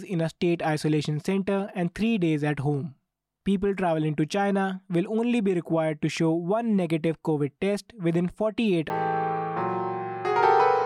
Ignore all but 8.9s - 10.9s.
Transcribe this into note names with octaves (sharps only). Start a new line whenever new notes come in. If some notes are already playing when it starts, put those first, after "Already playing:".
Already playing: A2 E3 G#3 G4 A4
A#2 F#3
F#4 G#4
A#4
G4 A4
A4 B4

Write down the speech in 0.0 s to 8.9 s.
in a state isolation center and 3 days at home people traveling to China will only be required to show one negative COVID test within 48